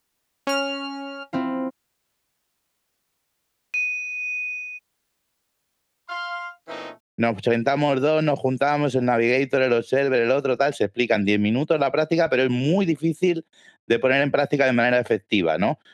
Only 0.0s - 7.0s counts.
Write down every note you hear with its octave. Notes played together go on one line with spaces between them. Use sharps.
C#4 F6
C4 E4 F4
D#7
F5 C6
A#2 E3 A3 C4 C#4 D#4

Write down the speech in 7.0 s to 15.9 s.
nos sentamos dos, nos juntamos, el Navigator, el Observer, el otro, tal, se explican 10 minutos la práctica, pero es muy difícil de poner en práctica de manera efectiva, ¿no?